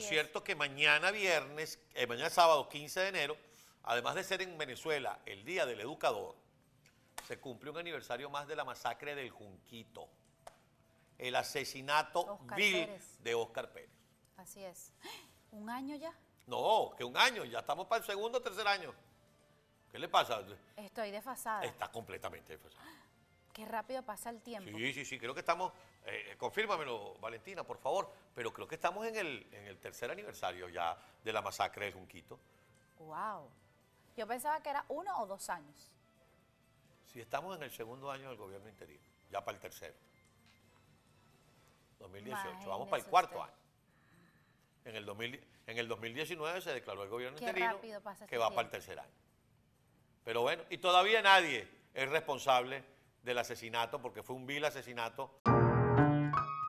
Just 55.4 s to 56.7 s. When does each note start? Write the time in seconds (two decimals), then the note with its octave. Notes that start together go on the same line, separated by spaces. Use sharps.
55.46 E1 C#2 A#2 G#3 A#3 D6
55.98 D3
56.33 C#6 D#6